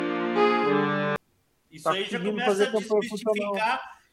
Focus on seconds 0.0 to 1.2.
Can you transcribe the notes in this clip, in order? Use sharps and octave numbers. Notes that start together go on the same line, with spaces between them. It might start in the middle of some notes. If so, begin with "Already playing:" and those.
Already playing: F3 A#3 D4
G#4
D3 G3 D4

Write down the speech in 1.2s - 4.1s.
isso tá aí já começa a desmistificar.